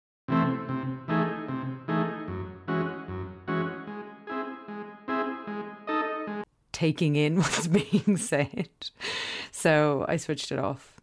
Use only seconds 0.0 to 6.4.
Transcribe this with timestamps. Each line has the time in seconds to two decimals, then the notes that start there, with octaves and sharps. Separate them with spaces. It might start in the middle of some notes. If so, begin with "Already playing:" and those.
0.28 C3 E3 A3 C4
0.69 C3
1.08 E3 A3 D#4 G#4
1.49 C3
1.88 E3 A3 D#4 G#4
2.28 F#2
2.68 E3 G#3 C#4 F#4
3.08 F#2
3.48 E3 G#3 C#4 F#4
3.87 G#3
4.27 C4 E4 G#4
4.68 G#3
5.08 C4 E4 G#4
5.47 G#3
5.87 D#4 A4 D#5
6.27 G#3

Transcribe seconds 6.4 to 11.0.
taking in what's being said. So I switched it off.